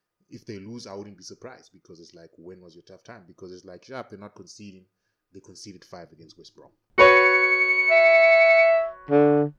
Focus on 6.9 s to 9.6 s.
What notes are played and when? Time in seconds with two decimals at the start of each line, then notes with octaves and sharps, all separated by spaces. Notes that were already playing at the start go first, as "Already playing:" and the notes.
6.98 F#4 B4 C#5 C#7
7.91 E5
9.11 D3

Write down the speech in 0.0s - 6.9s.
if they lose, I wouldn't be surprised because it's like when was your tough time? Because it's like sharp, they're not conceding. They conceded five against West Brom